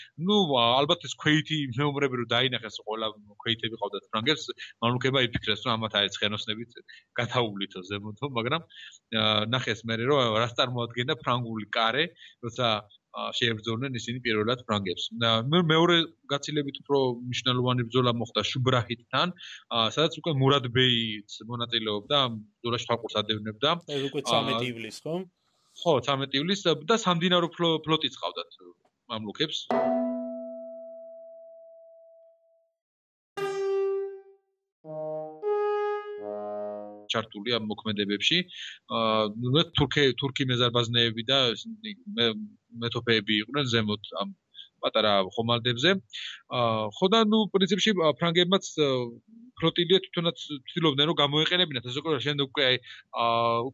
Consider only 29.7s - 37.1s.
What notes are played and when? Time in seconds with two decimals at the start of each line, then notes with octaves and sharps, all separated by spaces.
29.71 B3 E5
33.37 G4
34.85 D#3
35.43 G#4
36.20 G#2